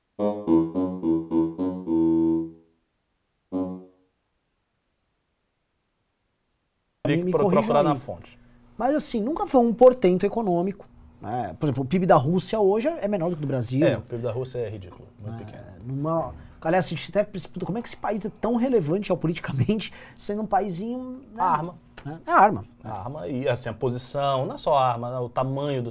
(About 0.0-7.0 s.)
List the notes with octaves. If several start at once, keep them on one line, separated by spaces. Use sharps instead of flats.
G#2
E2
F#2
E2
E2
F#2
E2
F#2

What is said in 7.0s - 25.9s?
Teria Me- que me corrijam procurar aí. na fonte. Mas assim, nunca foi um portento econômico. né? Por exemplo, o PIB da Rússia hoje é menor do que o do Brasil. É, o PIB da Rússia é ridículo, muito É, pequeno. numa... Aliás, a gente até se pergunta como é que esse país é tão relevante geopoliticamente, sendo um paísinho. né? Arma. né? É arma. A arma e assim, a posição, não é só a arma, né, o tamanho do